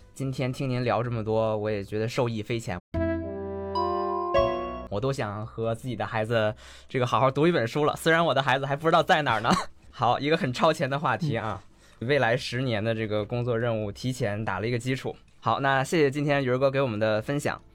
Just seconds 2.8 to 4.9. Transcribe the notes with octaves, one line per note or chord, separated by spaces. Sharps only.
F2 A3 E4
G3
F4 B5
B1 B2 C#5 E5 C#6